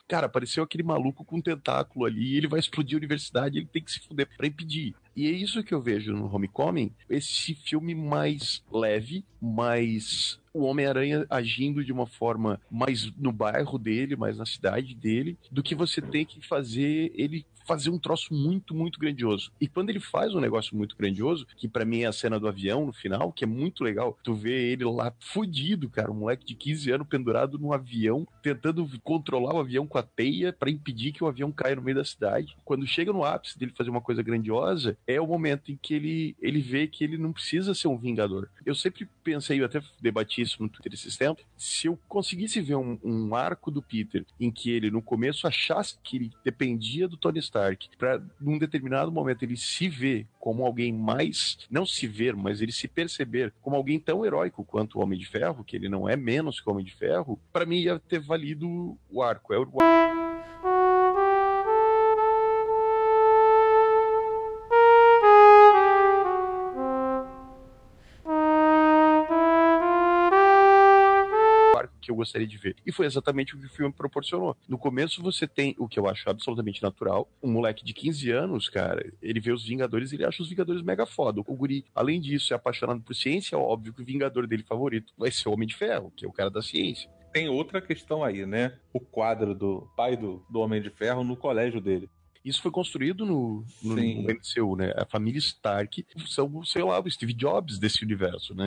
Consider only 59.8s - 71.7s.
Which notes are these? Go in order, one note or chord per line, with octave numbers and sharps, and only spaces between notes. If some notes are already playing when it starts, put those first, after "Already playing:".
Already playing: E4
F#4
G4
A4
A4
A4
A#4
G#4
G4
F#4
C4
D#4
E4
F4
G4
A4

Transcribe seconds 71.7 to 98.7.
arco que eu gostaria de ver. E foi exatamente o que o filme proporcionou. No começo você tem o que eu acho absolutamente natural, um moleque de 15 anos, cara, ele vê os Vingadores, ele acha os Vingadores mega foda. O guri, além disso, é apaixonado por ciência, óbvio que o Vingador dele favorito vai ser o Homem de Ferro, que é o cara da ciência tem outra questão aí, né? O quadro do pai do, do Homem de Ferro no colégio dele. Isso foi construído no, no, no MCU, né? A família Stark são, sei lá, o Steve Jobs desse universo, né?